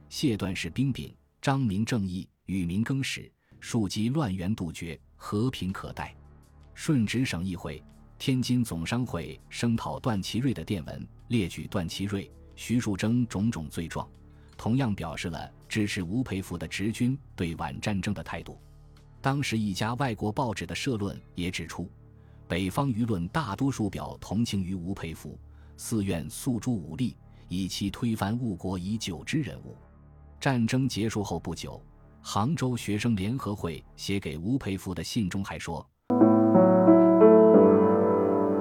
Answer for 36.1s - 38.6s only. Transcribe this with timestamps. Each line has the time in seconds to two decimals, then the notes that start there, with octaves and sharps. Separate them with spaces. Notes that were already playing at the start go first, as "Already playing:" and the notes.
Already playing: A2 B3
36.21 A2
36.54 F#3
36.87 E4
37.21 A3
37.54 G2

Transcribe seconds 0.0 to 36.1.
谢段氏兵柄，彰明正义，与民更始，庶几乱源，杜绝和平可待。顺直省议会、天津总商会声讨段祺瑞的电文，列举段祺瑞、徐树铮种种罪状，同样表示了支持吴佩孚的直军对皖战争的态度。当时一家外国报纸的社论也指出，北方舆论大多数表同情于吴佩孚，自愿诉诸武力，以期推翻误国已久之人物。战争结束后不久，杭州学生联合会写给吴佩孚的信中还说